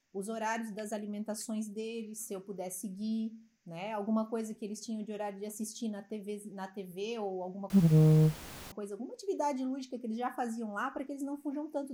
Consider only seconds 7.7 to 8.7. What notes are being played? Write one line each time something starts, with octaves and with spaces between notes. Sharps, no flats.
G3
E3
D#3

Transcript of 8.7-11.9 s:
coisa, alguma atividade lúdica que eles já faziam lá para que eles não fujam tanto